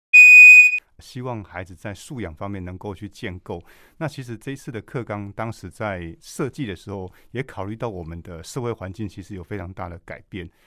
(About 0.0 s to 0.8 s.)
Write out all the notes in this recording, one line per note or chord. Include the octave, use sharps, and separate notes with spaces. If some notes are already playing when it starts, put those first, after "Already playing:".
D#7